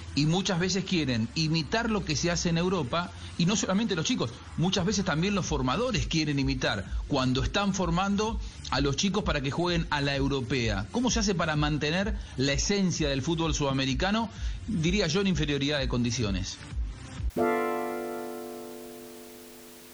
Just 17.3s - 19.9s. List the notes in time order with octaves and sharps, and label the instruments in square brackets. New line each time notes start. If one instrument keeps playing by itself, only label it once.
[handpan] B3 F4 A4 D5 E5 F5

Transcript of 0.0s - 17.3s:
y muchas veces quieren imitar lo que se hace en Europa y no solamente los chicos, muchas veces también los formadores quieren imitar cuando están formando a los chicos para que jueguen a la europea. ¿Cómo se hace para mantener la esencia del fútbol sudamericano, diría yo, en inferioridad de condiciones?